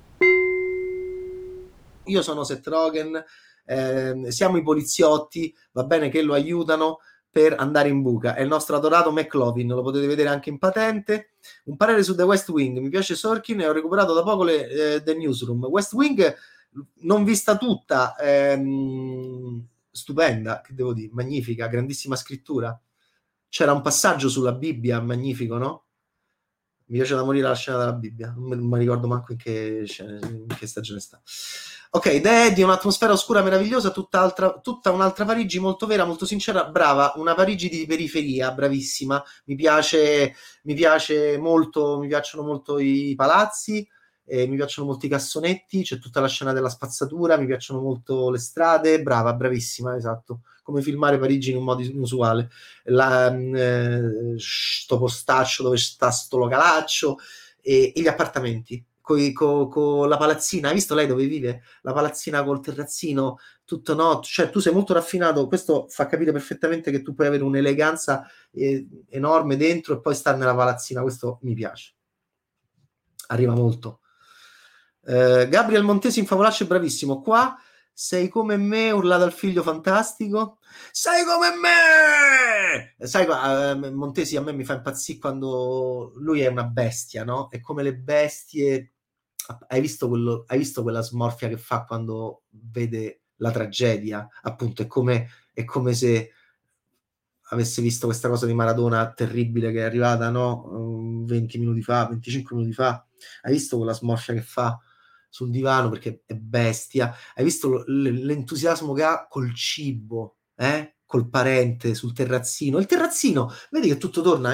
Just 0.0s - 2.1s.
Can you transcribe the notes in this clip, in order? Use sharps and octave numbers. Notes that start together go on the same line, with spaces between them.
F#4 C7